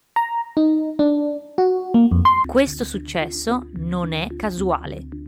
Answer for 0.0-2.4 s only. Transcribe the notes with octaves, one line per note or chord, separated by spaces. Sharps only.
A#5
D#4
D4
F#4
A#3
F2
C6